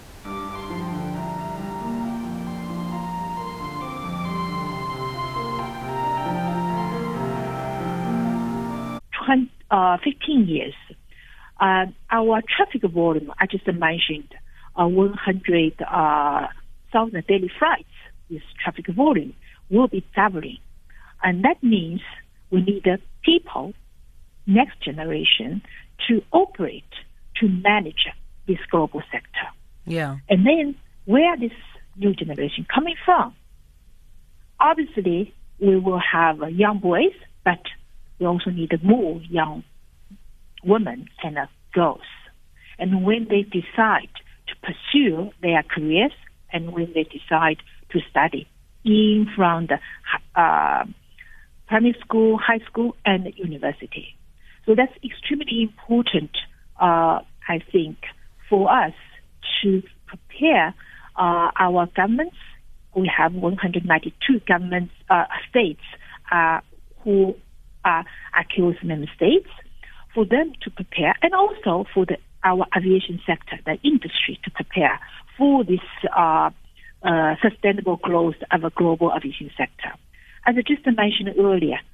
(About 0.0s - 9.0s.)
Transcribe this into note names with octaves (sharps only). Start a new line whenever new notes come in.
G2 D6
G2
C6
F3
G5
D3
C2 A#5
C2
G3 A#5
A#2
F4 G5
F2
D4 C6
F3
F4 A#5
G2
A#3 C6
D3
C4 D6
F2
G3 C6
D3
C3 C6
C3
F4
A#3
F4 G5
C3
A#5
D4
G5
F3
F4 A#5
D2
C6
A#3
A#5
C3
C2 G5
C2
F3
A#2
F4 A#5
C3
D4 D6